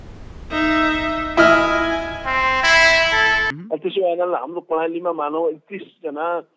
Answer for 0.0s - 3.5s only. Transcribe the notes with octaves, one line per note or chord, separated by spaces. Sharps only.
D#4 E5
E4 D#5 G#5 F6
C4
E4
A4